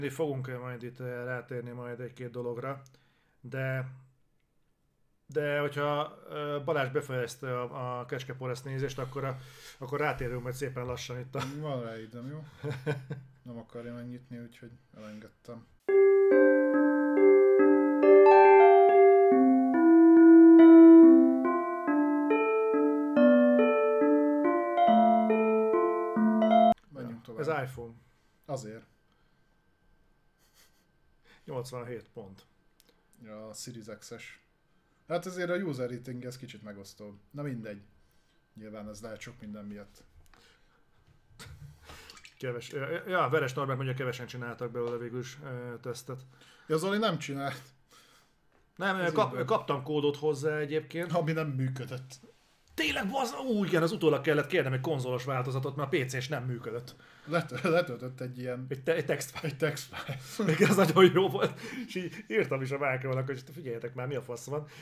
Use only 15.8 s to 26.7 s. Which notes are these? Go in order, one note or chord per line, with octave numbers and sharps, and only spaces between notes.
G4
D4 C5
D4
G4
D4
G4 D5
A5
G5
G4
F5
G4
C4
E4
E4
E4 E5
C4
F4
D4
A4
D4
B3 D5
A4
D4
F4
F5
A3 E5
A4
F4
A3
E5
F5